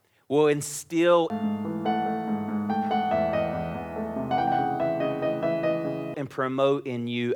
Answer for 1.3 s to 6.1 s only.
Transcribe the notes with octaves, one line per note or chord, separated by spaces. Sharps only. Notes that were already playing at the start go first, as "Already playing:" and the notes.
Already playing: G#2 A3 F5
G#2
E3
A3 F#5
A3
G#2
G#2
A3 G5
A3 F#5
E2 E5
E2 D#5
E2
E2
A3
C3
F#5
E3 G5
G5
F#5
C#3
E3 E5
C#3 D#5
E3 D#5
E3 E5
E3 D#5
C#3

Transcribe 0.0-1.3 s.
will instill